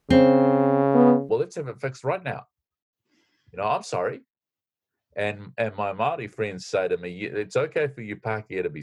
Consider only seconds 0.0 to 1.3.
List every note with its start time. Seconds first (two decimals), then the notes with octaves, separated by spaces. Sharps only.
0.10 C#3 C4
0.94 B3